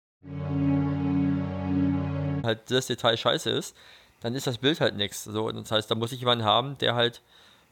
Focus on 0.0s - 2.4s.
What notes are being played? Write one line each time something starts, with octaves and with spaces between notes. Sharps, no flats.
F#2 D3 C#4